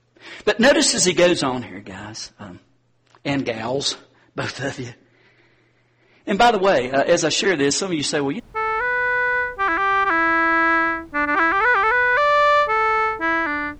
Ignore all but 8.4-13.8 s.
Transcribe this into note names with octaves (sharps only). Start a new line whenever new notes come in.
A4
B4
G4
E4
G4
G4
E4
D4
D4
G4
E4
G4
A4
B4
G4
A4
B4
D5
A4
E4
D4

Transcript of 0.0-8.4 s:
But notice as he goes on here, guys, um, and gals, both of you. And by the way, uh, as I share this, some of you say, well, you